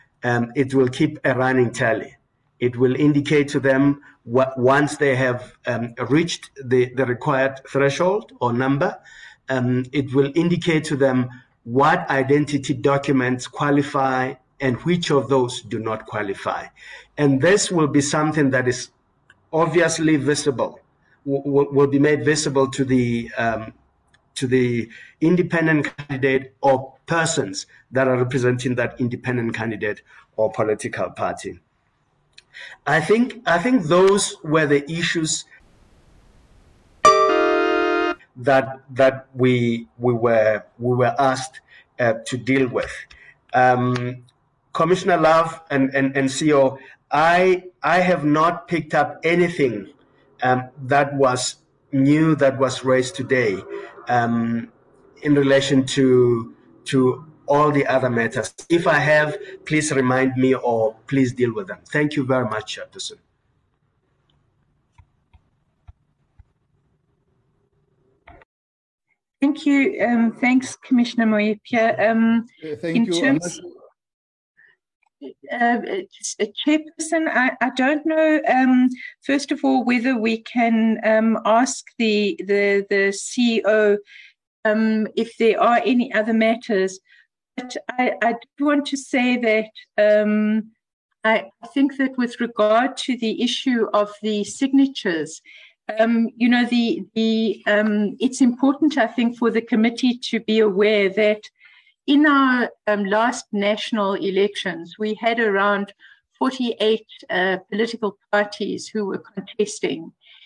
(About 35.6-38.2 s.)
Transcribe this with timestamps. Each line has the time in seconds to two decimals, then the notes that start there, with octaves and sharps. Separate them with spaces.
37.05 G4 A4 D#5 D6
37.29 D#4 F4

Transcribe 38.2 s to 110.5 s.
that that we we were we were asked uh, to deal with. Um, Commissioner Love and, and, and CEO, I I have not picked up anything um, that was new that was raised today um, in relation to to all the other matters. If I have, please remind me or please deal with them. Thank you very much, Chairperson. Thank you. Um, thanks, Commissioner Moepya. Um, thank you. Terms, uh, Chairperson, I, I, don't know. Um, first of all, whether we can um, ask the the the CEO um, if there are any other matters. But I, I do want to say that um, I think that with regard to the issue of the signatures, um, you know, the the um, it's important, I think, for the committee to be aware that in our um, last national elections, we had around 48 uh, political parties who were contesting,